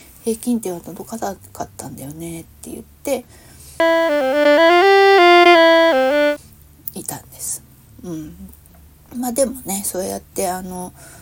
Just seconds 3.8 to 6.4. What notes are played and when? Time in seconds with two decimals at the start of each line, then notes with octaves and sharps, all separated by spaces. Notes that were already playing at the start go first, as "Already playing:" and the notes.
Already playing: E4
4.09 D4
4.21 C4
4.33 D4
4.45 D4
4.58 E4
4.70 F4
4.82 G4
5.19 F4
5.45 F4
5.55 E4
5.92 C4
6.11 D4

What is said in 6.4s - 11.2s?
いたんです。うん、まあでもねそうやってあの